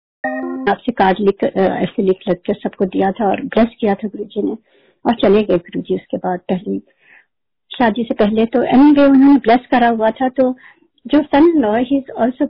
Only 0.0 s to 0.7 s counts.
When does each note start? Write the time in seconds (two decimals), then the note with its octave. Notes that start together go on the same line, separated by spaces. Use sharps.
0.24 C4 D#5
0.43 F4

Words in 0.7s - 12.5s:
आप से कार्ड लिख ऐसे लिख लिख कर सबको दिया था और ब्लेस किया था गुरु जी ने और चले गए गुरु जी उसके बाद पहली शादी से पहले। तो एनी वे उन्होंने ब्लेस करा हुआ था। तो जो son law he is also